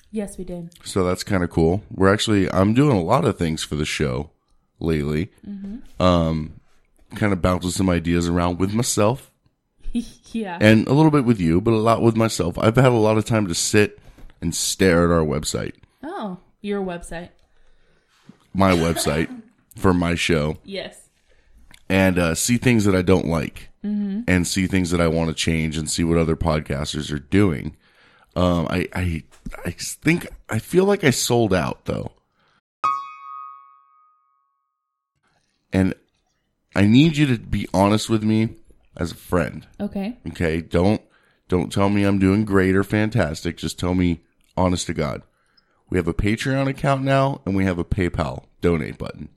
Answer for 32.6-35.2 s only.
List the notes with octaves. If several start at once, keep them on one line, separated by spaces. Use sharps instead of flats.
C#6 D#6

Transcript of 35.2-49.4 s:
and I need you to be honest with me as a friend. Okay. Okay, don't don't tell me I'm doing great or fantastic. Just tell me honest to God. We have a Patreon account now, and we have a PayPal donate button.